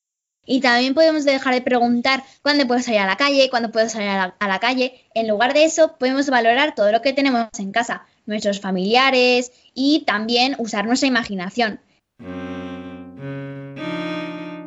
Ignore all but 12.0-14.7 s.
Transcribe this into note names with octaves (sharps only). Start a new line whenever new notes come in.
F#2 C4
C#3
F3 D4 D#4